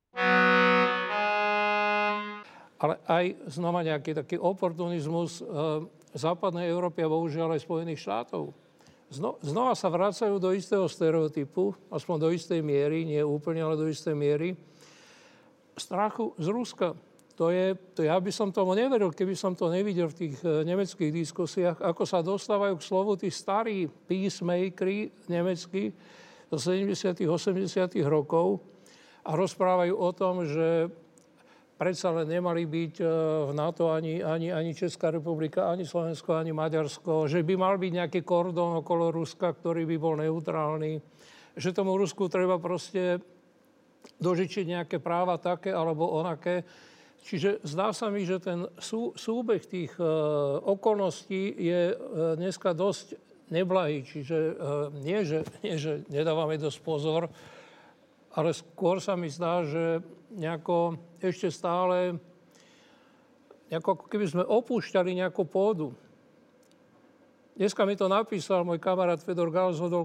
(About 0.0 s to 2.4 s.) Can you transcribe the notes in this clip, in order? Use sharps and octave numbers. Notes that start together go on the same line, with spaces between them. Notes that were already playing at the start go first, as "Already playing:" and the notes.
F#3 B3
G#3